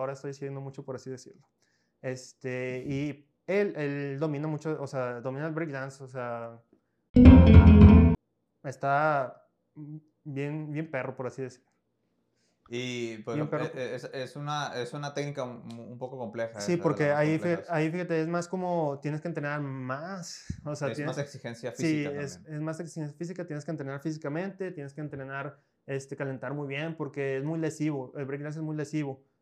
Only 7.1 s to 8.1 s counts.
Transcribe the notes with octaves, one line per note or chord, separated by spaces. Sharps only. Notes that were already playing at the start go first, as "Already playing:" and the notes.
B3
E2 C4
A3
E2
G#3
E2
A3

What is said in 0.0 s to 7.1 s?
Ahora estoy diciendo mucho por así decirlo. Este, y él, él domina mucho, o sea, domina el breakdance, o sea,